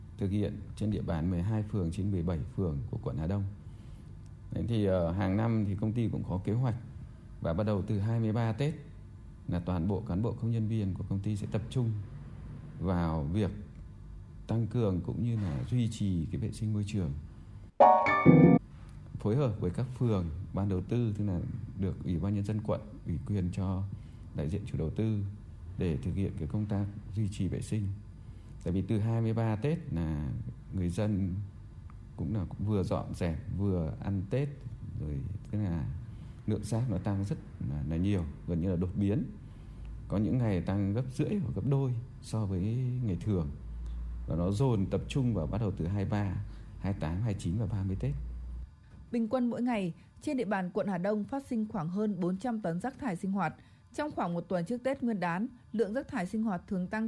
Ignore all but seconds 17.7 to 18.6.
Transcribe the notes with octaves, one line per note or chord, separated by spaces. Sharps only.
D5 D#5 F#5 G#5 A#5 C#6
D6 A6 C#7
D#3 F3 B3 C4 B4
C#3 F3 A#3 B3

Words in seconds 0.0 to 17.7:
thực hiện trên địa bàn 12 phường trên 17 phường của quận Hà Đông. Đấy, thì ờ, hàng năm thì công ty cũng có kế hoạch và bắt đầu từ 23 Tết là toàn bộ cán bộ công nhân viên của công ty sẽ tập trung vào việc tăng cường cũng như là duy trì cái vệ sinh môi trường